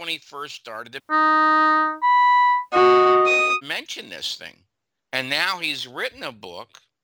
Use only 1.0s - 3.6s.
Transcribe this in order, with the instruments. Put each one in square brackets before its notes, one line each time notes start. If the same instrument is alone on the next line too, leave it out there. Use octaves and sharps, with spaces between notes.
[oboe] D#4
B5
[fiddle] F#4 [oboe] D#5
[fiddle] D#6